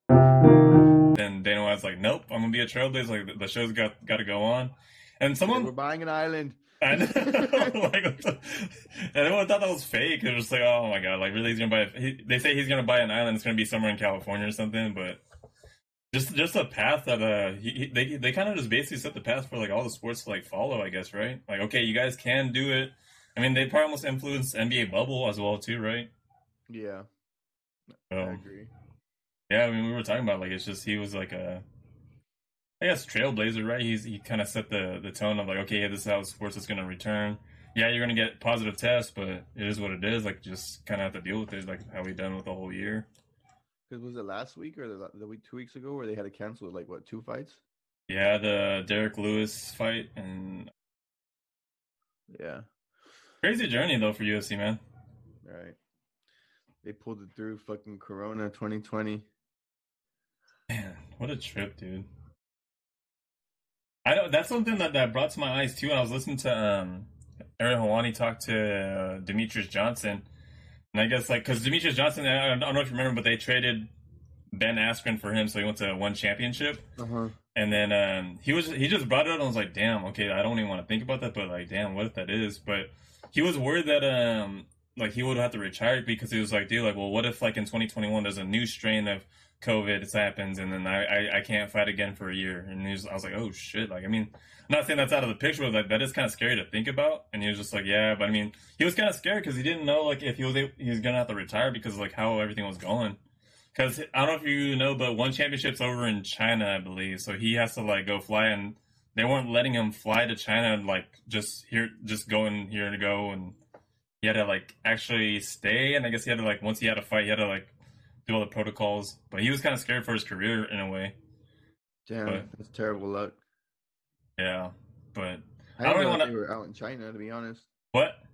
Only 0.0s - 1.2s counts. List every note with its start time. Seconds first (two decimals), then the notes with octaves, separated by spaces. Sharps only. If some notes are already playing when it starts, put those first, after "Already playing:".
0.09 C3
0.41 D#3 A#3
0.72 D#3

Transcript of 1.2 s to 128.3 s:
then Dana White's like, nope, I'm gonna be a trailblazer. Like the- the show's got got to go on, and someone We're buying an island. And, like, and everyone thought that was fake. It was just like, oh my god, like really, he's gonna buy. A, he, they say he's gonna buy an island. It's gonna be somewhere in California or something. But just just a path that uh, he, he- they they kind of just basically set the path for like all the sports to like follow. I guess right. Like, okay, you guys can do it. I mean, they probably almost influenced NBA bubble as well too, right? Yeah, I Um, agree. yeah, I mean, we were talking about like it's just he was like a, I guess trailblazer, right? He's he kind of set the the tone of like, okay, yeah, this is how sports is going to return. Yeah, you're going to get positive tests, but it is what it is. Like, just kind of have to deal with it, like how we done with the whole year. Because was it last week or the, the week two weeks ago where they had to cancel like what two fights? Yeah, the Derrick Lewis fight and Yeah, crazy journey though for UFC, man. right. They pulled it through. Fucking Corona 2020. Man, what a trip, dude. I know that's something that, that brought to my eyes too. And I was listening to um, Aaron Helwani talk to uh, Demetrius Johnson, and I guess like because Demetrius Johnson, I don't know if you remember, but they traded Ben Askren for him, so he went to one championship. Uh-huh. And then um, he was he just brought it up and I was like, damn, okay, I don't even want to think about that, but like, damn, what if that is? But he was worried that um like he would have to retire because he was like, dude, like, well, what if like in 2021 there's a new strain of COVID that happens and then I, I, I can't fight again for a year? And he was, I was like, oh shit, like, I mean, I'm not saying that's out of the picture, but like that is kind of scary to think about. And he was just like, yeah, but I mean, he was kind of scared because he didn't know like if he was he was gonna have to retire because like how everything was going. Because I don't know if you know, but one championship's over in China, I believe. So he has to like go fly, and they weren't letting him fly to China, like just here, just going here to go, and he had to like actually stay. And I guess he had to like once he had a fight, he had to like do all the protocols. But he was kind of scared for his career in a way. Damn, But- that's terrible luck. Yeah, but I I don't know wanna- they were out in China. To be honest, what?